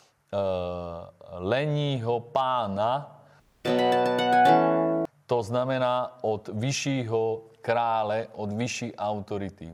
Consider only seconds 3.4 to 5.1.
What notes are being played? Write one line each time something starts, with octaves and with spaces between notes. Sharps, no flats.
B2 F#3 B3 A5
B5
A5
A5
F#5
G#5
E3 A3 C#4 A5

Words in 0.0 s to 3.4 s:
uh, leního pána,